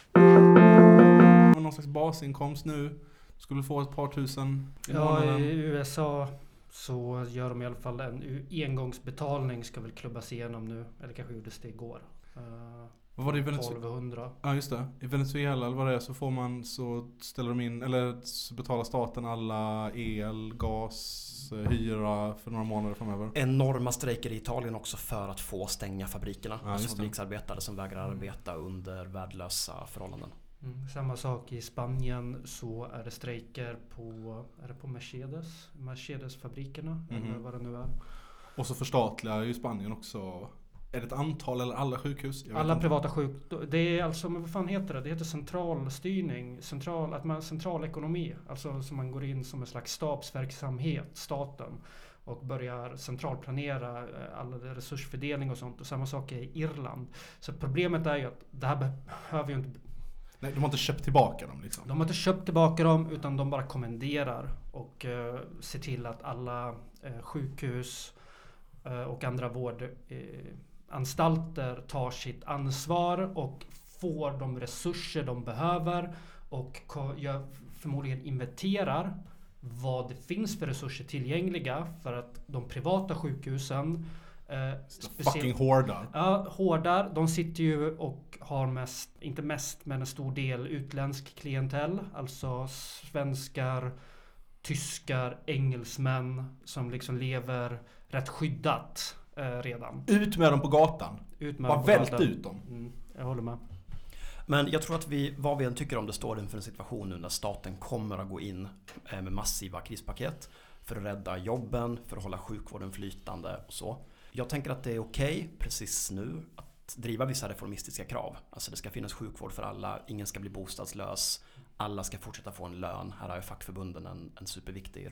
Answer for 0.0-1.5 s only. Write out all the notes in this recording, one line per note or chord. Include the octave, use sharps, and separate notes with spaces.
F3 G4
F3
F3 A3
F3
F3 A#3
F3